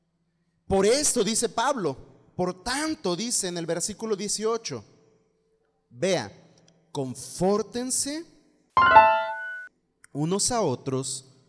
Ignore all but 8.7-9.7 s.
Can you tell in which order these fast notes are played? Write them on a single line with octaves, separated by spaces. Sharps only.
C6 F6 F#6 E5 A5